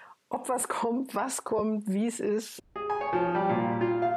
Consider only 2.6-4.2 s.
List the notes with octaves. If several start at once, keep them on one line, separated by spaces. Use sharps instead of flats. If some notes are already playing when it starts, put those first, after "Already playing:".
G#4
G#5
C#5
F3
G3
A#2
F4
F5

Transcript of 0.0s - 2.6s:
ob was kommt, was kommt, wie es ist.